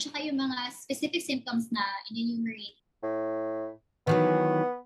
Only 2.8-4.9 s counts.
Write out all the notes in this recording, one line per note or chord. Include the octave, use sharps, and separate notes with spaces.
A2
D#3 E3 F#3 B3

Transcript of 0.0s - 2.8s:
tsaka yung mga specific symptoms na in-enumerate